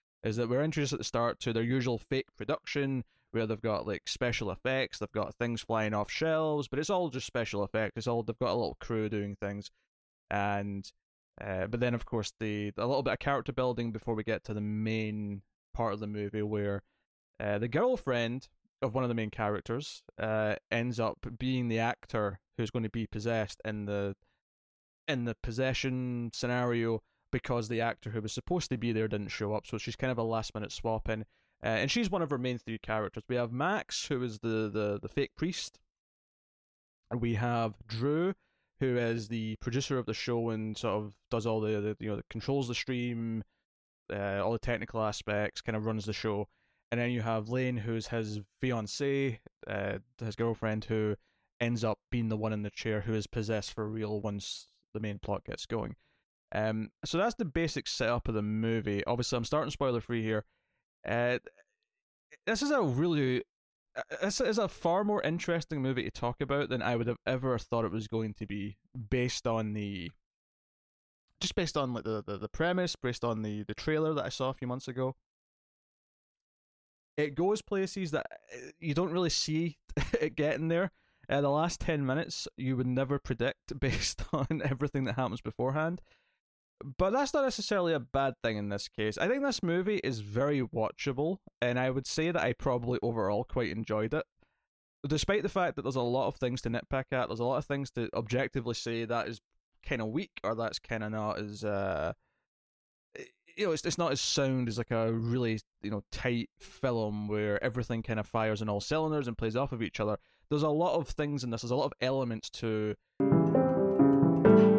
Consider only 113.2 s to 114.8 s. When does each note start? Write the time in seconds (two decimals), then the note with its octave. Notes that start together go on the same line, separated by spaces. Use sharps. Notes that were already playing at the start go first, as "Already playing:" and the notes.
Already playing: C#3 G3 G#3
113.32 E3
113.55 C4
113.77 G3
113.99 C#3
114.22 E3
114.45 A2 G3 A3